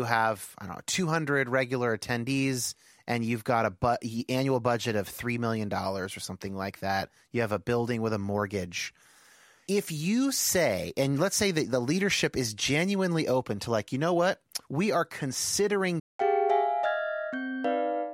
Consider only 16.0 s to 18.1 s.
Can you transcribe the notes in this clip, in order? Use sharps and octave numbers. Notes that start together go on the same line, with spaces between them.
G4 G#4 F5 G5
E5 F5 G#5
D#5 E5 F6 G#6
C4 G6
D#4 B4 D5 F5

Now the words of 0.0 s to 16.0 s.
have I don't know 200 regular attendees and you've got a bu- annual budget of 3 million dollars or something like that. You have a building with a mortgage. If you say and let's say that the leadership is genuinely open to like, you know what? We are considering